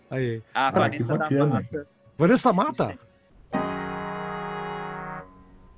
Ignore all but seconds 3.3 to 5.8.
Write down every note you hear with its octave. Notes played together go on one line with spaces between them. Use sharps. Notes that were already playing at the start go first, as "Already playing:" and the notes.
F#2 D#3 F#3 G#4 D#5 G5